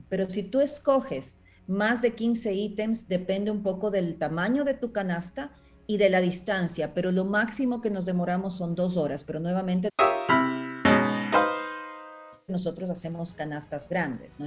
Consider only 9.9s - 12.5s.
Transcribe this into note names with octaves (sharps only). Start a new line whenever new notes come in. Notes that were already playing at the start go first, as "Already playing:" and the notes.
F4 G4 A#4 C#5 E5 D#6
C3 E4 B5 F6
G#2 B2 C#4 D#4
D#4 B4 C5 F5